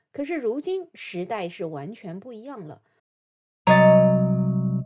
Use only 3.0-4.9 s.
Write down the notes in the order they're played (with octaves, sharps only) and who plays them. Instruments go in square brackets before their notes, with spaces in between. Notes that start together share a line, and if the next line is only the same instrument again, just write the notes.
[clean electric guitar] C2 F#3 A#5 [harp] C#5 D#5 A6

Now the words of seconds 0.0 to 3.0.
可是如今时代是完全不一样了，